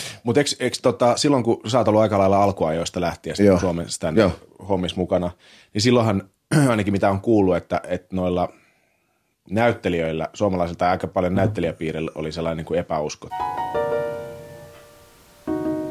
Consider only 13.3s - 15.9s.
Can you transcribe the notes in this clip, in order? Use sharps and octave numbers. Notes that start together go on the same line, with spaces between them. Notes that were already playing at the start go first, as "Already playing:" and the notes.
Already playing: F#5 A#5
G#5 B5
F#5 A#5
A#4 D5
A#4 D5
D#4 F#4
D#4